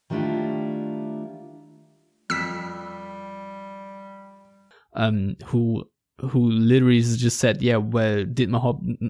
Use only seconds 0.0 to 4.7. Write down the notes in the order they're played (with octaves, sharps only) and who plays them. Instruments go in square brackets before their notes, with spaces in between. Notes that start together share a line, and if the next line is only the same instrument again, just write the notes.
[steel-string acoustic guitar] D#3 G3 A3 D4 E4 F4
[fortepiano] F2 [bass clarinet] G3 [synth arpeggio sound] E6 B6